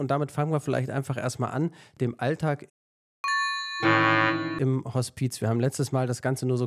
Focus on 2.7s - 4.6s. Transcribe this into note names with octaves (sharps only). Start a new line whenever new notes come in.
C#6 A6
A2 D#3 E3 C#4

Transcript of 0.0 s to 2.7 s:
und damit fangen wir vielleicht einfach erstmal an, dem Alltag